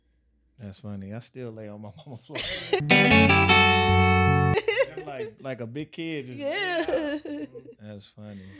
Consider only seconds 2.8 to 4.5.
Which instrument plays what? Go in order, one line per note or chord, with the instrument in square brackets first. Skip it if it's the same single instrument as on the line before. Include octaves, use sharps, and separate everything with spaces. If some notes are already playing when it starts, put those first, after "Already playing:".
Already playing: [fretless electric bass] D3
[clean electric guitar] G3 B3
B3
[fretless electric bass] F#2 [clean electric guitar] A3 C#4
[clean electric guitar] E4 G4
[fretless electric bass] G3 [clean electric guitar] F#4 A4
[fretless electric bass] F#2
C#3